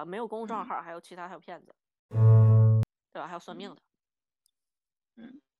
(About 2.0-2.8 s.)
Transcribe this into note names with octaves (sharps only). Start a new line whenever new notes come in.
A2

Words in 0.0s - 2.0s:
没有公众账嗯号，还有其他还有骗子，